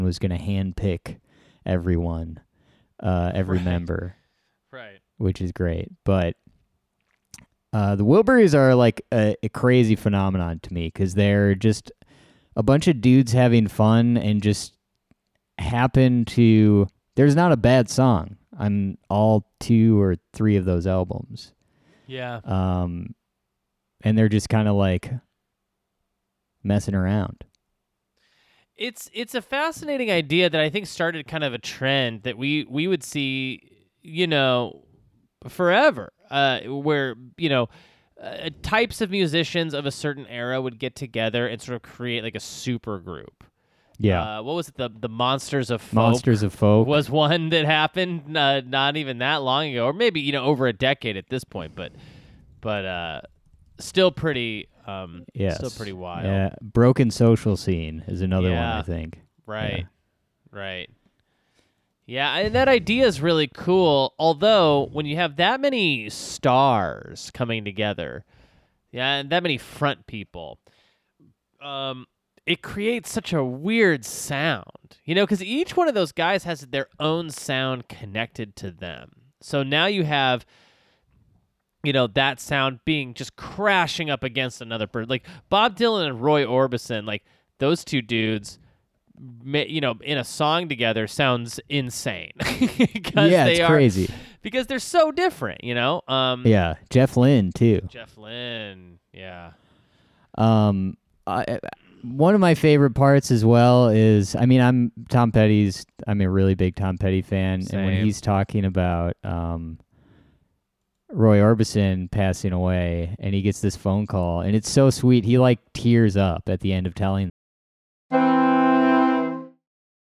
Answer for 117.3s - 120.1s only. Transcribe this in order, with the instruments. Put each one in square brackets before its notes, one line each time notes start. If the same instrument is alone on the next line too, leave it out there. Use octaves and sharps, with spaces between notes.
[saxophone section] E3 C4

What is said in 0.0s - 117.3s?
was going to handpick everyone, uh, every Right. member Right. which is great. But uh, the Wilburys are like a, a crazy phenomenon to me because they're just a bunch of dudes having fun and just happen to. There's not a bad song on all two or three of those albums, Yeah. um, and they're just kind of like messing around. It's it's a fascinating idea that I think started kind of a trend that we we would see, you know, forever. Uh, where you know. Uh, types of musicians of a certain era would get together and sort of create like a super group. Yeah, Uh, what was it? The the Monsters of Folk Monsters of Folk. was one that happened uh, not even that long ago, or maybe you know over a decade at this point, but but uh, still pretty um, yes. still pretty wild. Yeah, Broken Social Scene is another one I think. Right. Right. Yeah, and that idea is really cool. Although when you have that many stars coming together, yeah, and that many front people, um, it creates such a weird sound. You know, because each one of those guys has their own sound connected to them. So now you have you know that sound being just crashing up against another person like bob dylan and roy orbison like those two dudes you know in a song together sounds insane Yeah, it's are- crazy. because they're so different you know um Yeah, Jeff Lynne too. jeff lynne yeah Um, I, one of my favorite parts as well is, I mean, I'm Tom Petty's. I'm a really big Tom Petty fan, and when he's talking about um, Roy Orbison passing away, and he gets this phone call, and it's so sweet. He like tears up at the end of telling